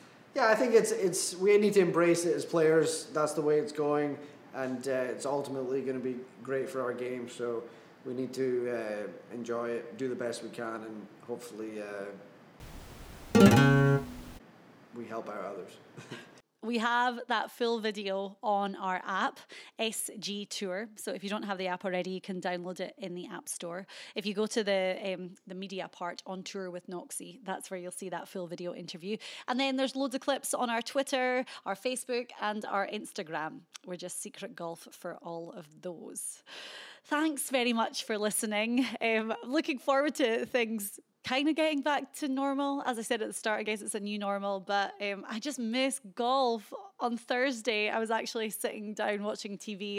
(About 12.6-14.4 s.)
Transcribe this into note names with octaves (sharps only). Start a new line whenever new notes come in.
A#3
G3
C3
A#2
C#3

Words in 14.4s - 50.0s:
we help out others. We have that full video on our app, SG Tour. So if you don't have the app already, you can download it in the App Store. If you go to the um, the media part on tour with Noxie, that's where you'll see that full video interview. And then there's loads of clips on our Twitter, our Facebook, and our Instagram. We're just Secret Golf for all of those. Thanks very much for listening. Um, looking forward to things kind of getting back to normal. As I said at the start, I guess it's a new normal, but um, I just miss golf. On Thursday, I was actually sitting down watching TV.